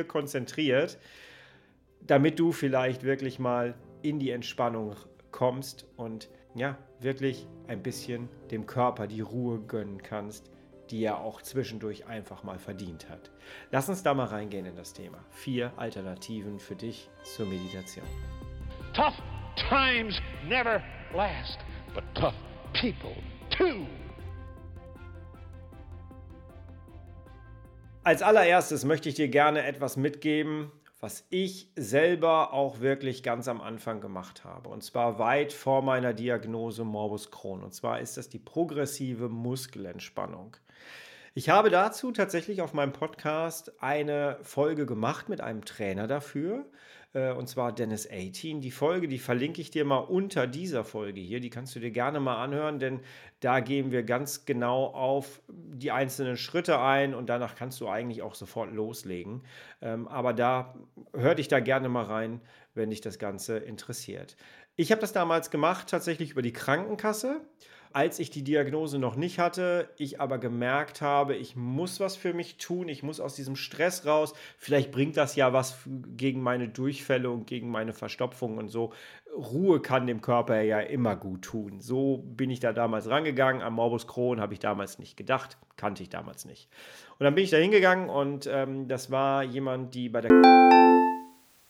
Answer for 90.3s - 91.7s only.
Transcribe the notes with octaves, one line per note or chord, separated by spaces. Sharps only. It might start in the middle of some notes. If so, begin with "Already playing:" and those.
Already playing: C4 F4 A4
G5
A5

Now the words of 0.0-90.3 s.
konzentriert, damit du vielleicht wirklich mal in die Entspannung kommst und ja, wirklich ein bisschen dem Körper die Ruhe gönnen kannst die er auch zwischendurch einfach mal verdient hat. Lass uns da mal reingehen in das Thema. Vier Alternativen für dich zur Meditation. Tough times never last, but tough people too. Als allererstes möchte ich dir gerne etwas mitgeben, was ich selber auch wirklich ganz am Anfang gemacht habe. Und zwar weit vor meiner Diagnose Morbus Crohn. Und zwar ist das die progressive Muskelentspannung. Ich habe dazu tatsächlich auf meinem Podcast eine Folge gemacht mit einem Trainer dafür, äh, und zwar Dennis 18. Die Folge, die verlinke ich dir mal unter dieser Folge hier, die kannst du dir gerne mal anhören, denn da gehen wir ganz genau auf die einzelnen Schritte ein und danach kannst du eigentlich auch sofort loslegen. Ähm, aber da hör dich da gerne mal rein, wenn dich das Ganze interessiert. Ich habe das damals gemacht, tatsächlich über die Krankenkasse als ich die Diagnose noch nicht hatte, ich aber gemerkt habe, ich muss was für mich tun, ich muss aus diesem Stress raus. Vielleicht bringt das ja was gegen meine Durchfälle und gegen meine Verstopfung und so. Ruhe kann dem Körper ja immer gut tun. So bin ich da damals rangegangen. Am Morbus Crohn habe ich damals nicht gedacht, kannte ich damals nicht. Und dann bin ich da hingegangen und ähm, das war jemand, die bei der